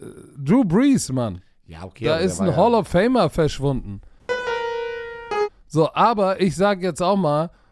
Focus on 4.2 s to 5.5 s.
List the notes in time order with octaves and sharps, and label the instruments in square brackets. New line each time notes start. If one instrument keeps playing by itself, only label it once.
[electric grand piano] B4
A#4
G#4